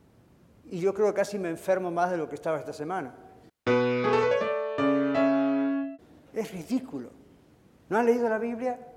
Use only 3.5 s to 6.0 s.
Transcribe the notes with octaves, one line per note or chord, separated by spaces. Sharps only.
B2 B4
A3 G#4
A4
B4
C#5
A3 D5
C#3 D5
C#4 E5